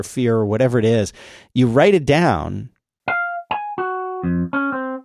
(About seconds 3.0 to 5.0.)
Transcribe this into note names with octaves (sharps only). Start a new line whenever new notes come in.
F5
G#5
F#4
F2
C#4
C4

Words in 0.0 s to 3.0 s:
fear or whatever it is, you write it down.